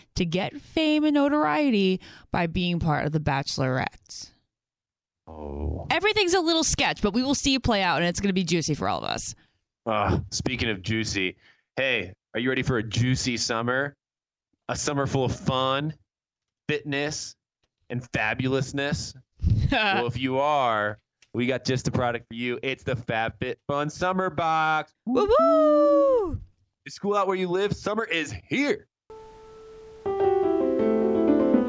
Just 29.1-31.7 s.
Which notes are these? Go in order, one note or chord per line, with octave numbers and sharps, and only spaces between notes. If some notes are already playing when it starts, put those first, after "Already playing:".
Already playing: A4
G4
G4
F#4
E4
C4
A3
F#4
E4
D4
C4
B3